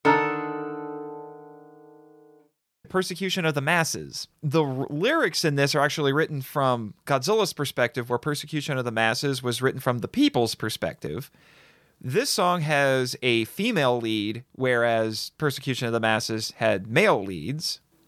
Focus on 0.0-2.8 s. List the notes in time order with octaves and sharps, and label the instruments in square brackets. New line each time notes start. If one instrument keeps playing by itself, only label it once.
[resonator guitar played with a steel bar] D3 D#3 D4 A4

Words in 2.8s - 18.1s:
persecution of the masses. The r- lyrics in this are actually written from Godzilla's perspective, where persecution of the masses was written from the people's perspective. This song has a female lead, whereas persecution of the masses had male leads.